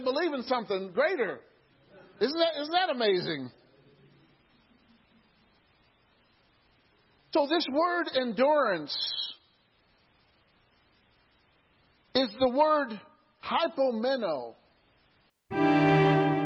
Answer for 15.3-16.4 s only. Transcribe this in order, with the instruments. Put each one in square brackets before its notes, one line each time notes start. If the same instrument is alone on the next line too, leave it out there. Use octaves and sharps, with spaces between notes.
[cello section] D#3 D4 E4 G4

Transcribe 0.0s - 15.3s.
believe in something greater. Isn't that, isn't that amazing? So this word endurance is the word hypomeno.